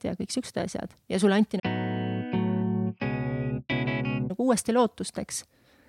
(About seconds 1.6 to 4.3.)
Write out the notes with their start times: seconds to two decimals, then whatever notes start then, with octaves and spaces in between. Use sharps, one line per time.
1.65 A2 F#3 A3 B3 D#4
2.33 A2 F#3 A3
3.02 C#2 B2 G#3 C#4
3.70 C#2 B2 G#3 C#4 E4
3.87 C#4 E4
4.05 C#4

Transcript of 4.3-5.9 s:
nagu uuesti lootust, eks.